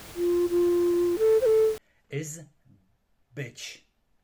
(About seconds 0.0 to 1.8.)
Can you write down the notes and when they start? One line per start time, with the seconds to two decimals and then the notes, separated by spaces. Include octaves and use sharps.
0.16 F4
0.50 F4
1.19 A4
1.41 C5
1.46 A4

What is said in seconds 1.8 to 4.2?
is być,